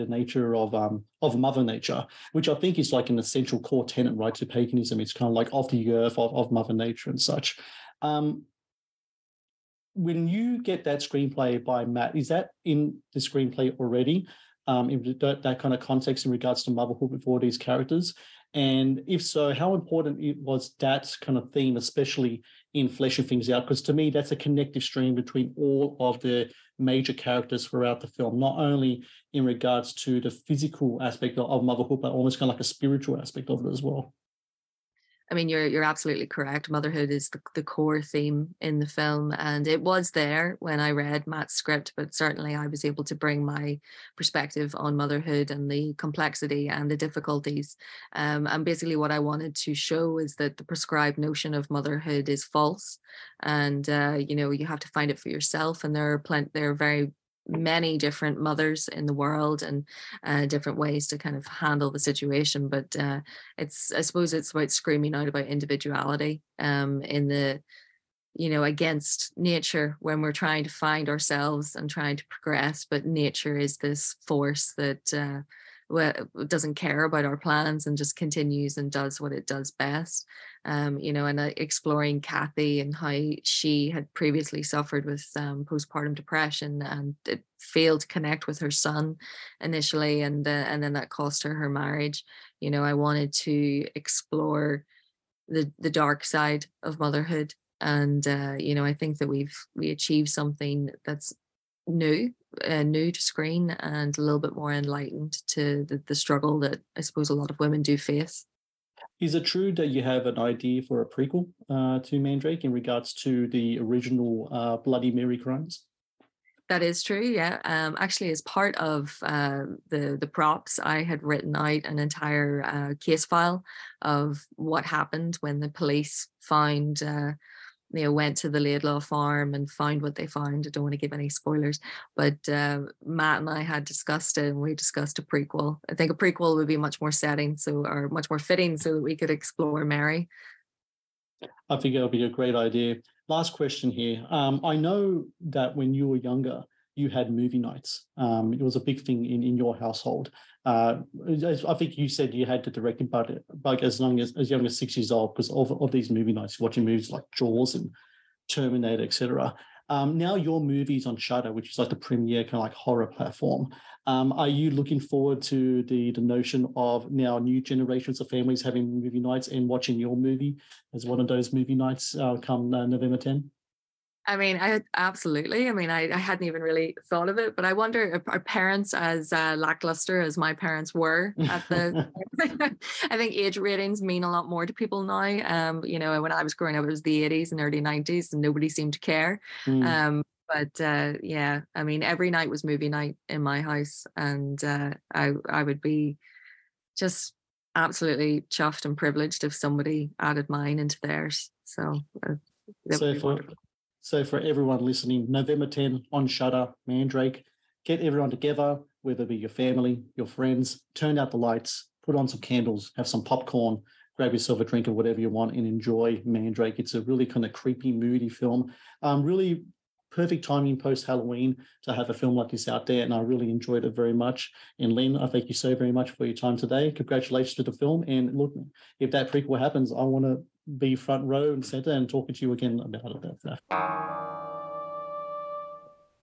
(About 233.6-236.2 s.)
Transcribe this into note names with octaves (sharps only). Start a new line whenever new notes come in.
F#2 D#3 E3 C#4
D5